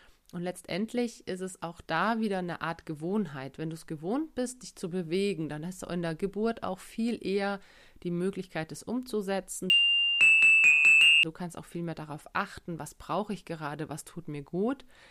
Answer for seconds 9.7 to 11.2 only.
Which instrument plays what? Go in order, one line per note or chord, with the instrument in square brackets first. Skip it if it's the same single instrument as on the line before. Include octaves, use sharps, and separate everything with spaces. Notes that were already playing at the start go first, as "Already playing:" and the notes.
Already playing: [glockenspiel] F7
E7
E7
D#7
E7
F7